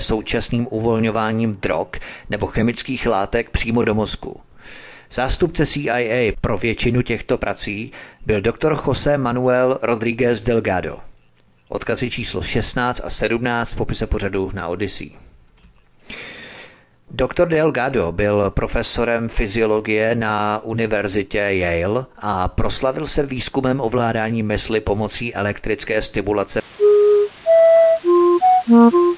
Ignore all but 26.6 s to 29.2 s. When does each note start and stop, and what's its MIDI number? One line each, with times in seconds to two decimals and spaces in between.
26.80 27.22 68
27.47 27.93 76
28.05 28.37 65
28.41 28.57 78
28.68 28.88 58
28.92 29.10 65